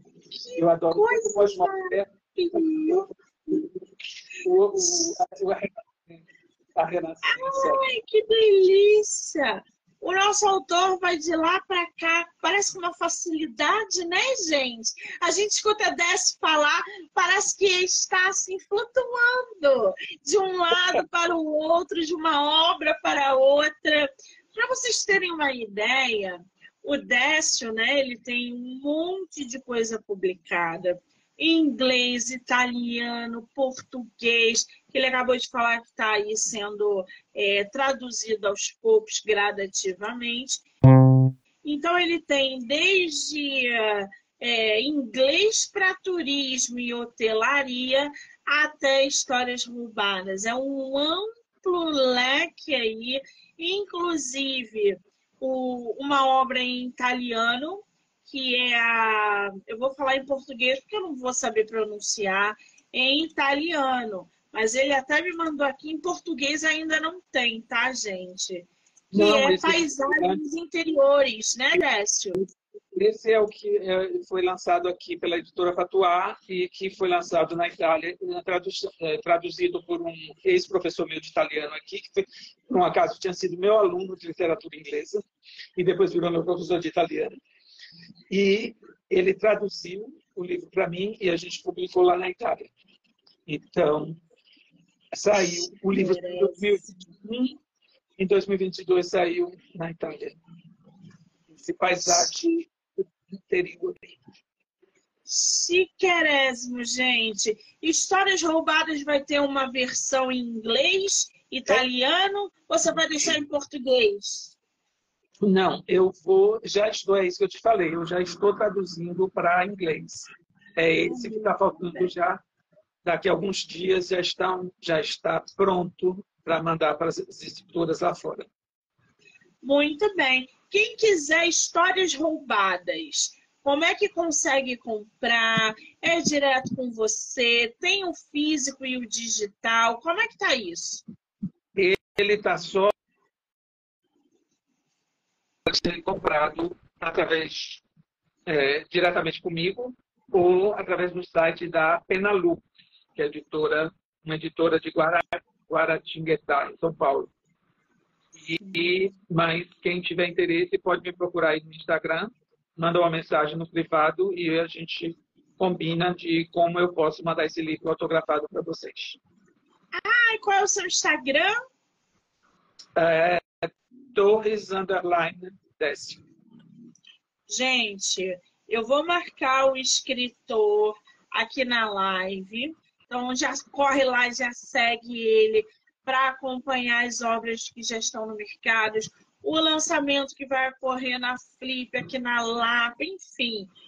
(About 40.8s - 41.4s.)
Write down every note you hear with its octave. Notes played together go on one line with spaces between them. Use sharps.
C3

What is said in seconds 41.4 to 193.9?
Então, ele tem desde é, inglês para turismo e hotelaria até histórias roubadas. É um amplo leque aí, inclusive o, uma obra em italiano, que é a. Eu vou falar em português porque eu não vou saber pronunciar em italiano. Mas ele até me mandou aqui em português ainda não tem, tá, gente? Que não, é paisagens é... interiores, né, Décio? Esse é o que é, foi lançado aqui pela editora Patuá e que foi lançado na Itália, é, traduzido por um ex-professor meu de italiano aqui, que foi, por um acaso tinha sido meu aluno de literatura inglesa e depois virou meu professor de italiano. E ele traduziu o livro para mim e a gente publicou lá na Itália. Então, saiu o livro em 2021, em 2022 saiu na Itália. Esse paisagem interior. Chiquerésimo, gente. Histórias Roubadas vai ter uma versão em inglês, italiano, ou você vai deixar em português? Não, eu vou, já estou, é isso que eu te falei, eu já estou traduzindo para inglês. É esse que está faltando já. Daqui a alguns dias já está, já está pronto para mandar para as escrituras lá fora. Muito bem. Quem quiser histórias roubadas, como é que consegue comprar? É direto com você? Tem o físico e o digital? Como é que está isso? Ele está só ser comprado através é, diretamente comigo ou através do site da Penalu, que é editora, uma editora de Guara, Guaratinguetá, em São Paulo. E, mas quem tiver interesse pode me procurar aí no Instagram, manda uma mensagem no privado e a gente combina de como eu posso mandar esse livro autografado para vocês. Ah, e qual é o seu Instagram? É, Torres Underline Décio. Gente, eu vou marcar o escritor aqui na live. Então já corre lá, já segue ele para acompanhar as obras que já estão no mercado, o lançamento que vai ocorrer na Flip, aqui na Lapa, enfim,